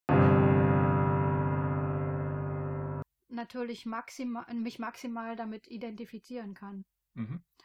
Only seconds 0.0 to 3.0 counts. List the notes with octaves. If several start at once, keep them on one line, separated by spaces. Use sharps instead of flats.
G1 F2 C3 G3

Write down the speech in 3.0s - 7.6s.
natürlich maximal, mich maximal damit identifizieren kann. Mhm.